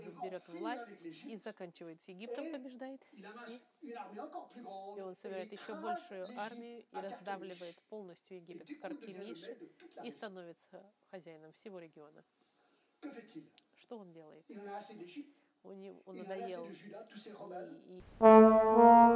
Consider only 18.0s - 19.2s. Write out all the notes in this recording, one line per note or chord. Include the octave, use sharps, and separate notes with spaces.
A3
A#3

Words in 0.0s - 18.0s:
va en берет finir власть и заканчивает с Египтом, побеждает, и он собирает еще большую армию и раздавливает полностью Египет в coup, il devient le Каркемиш maître de toute la и становится хозяином всего региона. Что он делает? У него он надоел и